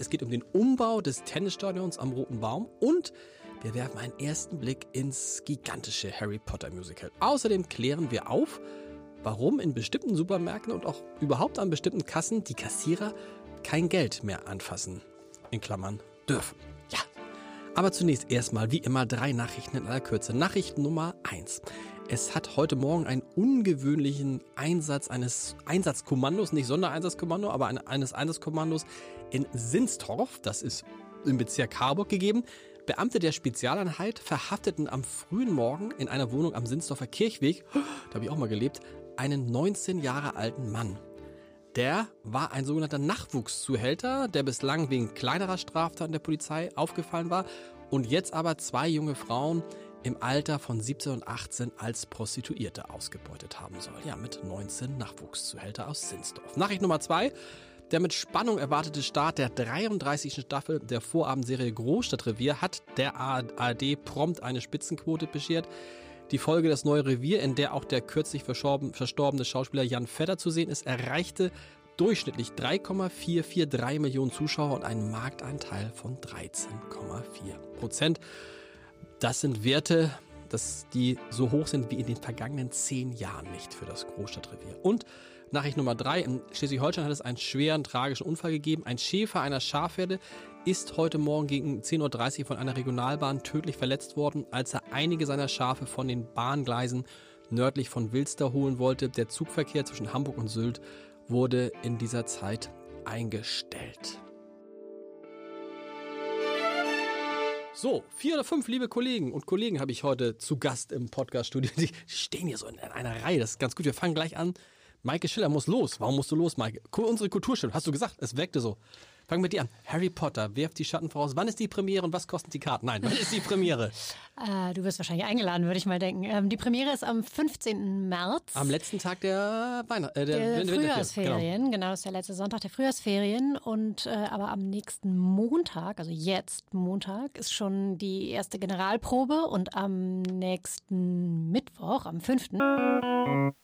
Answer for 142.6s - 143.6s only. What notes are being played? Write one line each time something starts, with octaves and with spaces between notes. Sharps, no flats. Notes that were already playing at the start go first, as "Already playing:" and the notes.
Already playing: C#4 E4
B3
B3
C#3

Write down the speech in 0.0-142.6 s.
Es geht um den Umbau des Tennisstadions am Roten Baum und wir werfen einen ersten Blick ins gigantische Harry Potter Musical. Außerdem klären wir auf, warum in bestimmten Supermärkten und auch überhaupt an bestimmten Kassen die Kassierer kein Geld mehr anfassen. In Klammern dürfen. Ja. Aber zunächst erstmal wie immer drei Nachrichten in aller Kürze. Nachricht Nummer eins. Es hat heute Morgen einen ungewöhnlichen Einsatz eines Einsatzkommandos, nicht Sondereinsatzkommando, aber eines Einsatzkommandos in Sinstorf, das ist im Bezirk Harburg gegeben. Beamte der Spezialeinheit verhafteten am frühen Morgen in einer Wohnung am Sinsdorfer Kirchweg, da habe ich auch mal gelebt, einen 19 Jahre alten Mann. Der war ein sogenannter Nachwuchszuhälter, der bislang wegen kleinerer Straftaten der Polizei aufgefallen war und jetzt aber zwei junge Frauen im Alter von 17 und 18 als Prostituierte ausgebeutet haben soll. Ja, mit 19 Nachwuchszuhälter aus Sinsdorf. Nachricht Nummer zwei. Der mit Spannung erwartete Start der 33. Staffel der Vorabendserie Großstadtrevier hat der ARD prompt eine Spitzenquote beschert. Die Folge Das neue Revier, in der auch der kürzlich verstorbene Schauspieler Jan Fedder zu sehen ist, erreichte durchschnittlich 3,443 Millionen Zuschauer und einen Marktanteil von 13,4 Prozent. Das sind Werte, dass die so hoch sind wie in den vergangenen zehn Jahren nicht für das Großstadtrevier. Und Nachricht Nummer drei. In Schleswig-Holstein hat es einen schweren, tragischen Unfall gegeben. Ein Schäfer einer Schafherde ist heute Morgen gegen 10.30 Uhr von einer Regionalbahn tödlich verletzt worden, als er einige seiner Schafe von den Bahngleisen nördlich von Wilster holen wollte. Der Zugverkehr zwischen Hamburg und Sylt wurde in dieser Zeit eingestellt. So, vier oder fünf liebe Kollegen und Kollegen habe ich heute zu Gast im Podcast-Studio. Die stehen hier so in einer Reihe. Das ist ganz gut. Wir fangen gleich an Maike Schiller muss los. Warum musst du los, Maike? Unsere Kulturstunde, hast du gesagt, es weckte so. Fangen wir mit dir an. Harry Potter, wirft die Schatten voraus. Wann ist die Premiere und was kosten die Karten? Nein, wann ist die Premiere? äh, du wirst wahrscheinlich eingeladen, würde ich mal denken. Ähm, die Premiere ist am 15. März. Am letzten Tag der, Weihnacht äh, der, der Frühjahrsferien. Genau. genau, das ist der letzte Sonntag der Frühjahrsferien. Und äh, aber am nächsten Montag, also jetzt Montag, ist schon die erste Generalprobe. Und am nächsten Mittwoch, am 5.